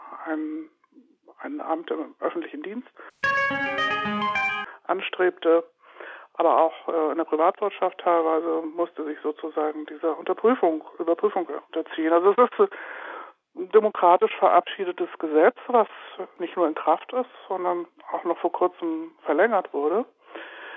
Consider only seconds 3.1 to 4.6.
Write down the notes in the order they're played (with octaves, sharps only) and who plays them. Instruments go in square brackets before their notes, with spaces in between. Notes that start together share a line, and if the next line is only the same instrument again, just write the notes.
[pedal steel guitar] C#5
C#5
C#4
G4
D#5
G#4
G#3
C6
G5
G#4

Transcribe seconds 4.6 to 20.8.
anstrebte, aber auch äh, in der Privatwirtschaft teilweise, musste sich sozusagen dieser Unterprüfung, Überprüfung unterziehen. Also es ist demokratisch verabschiedetes Gesetz, was nicht nur in Kraft ist, sondern auch noch vor kurzem verlängert wurde.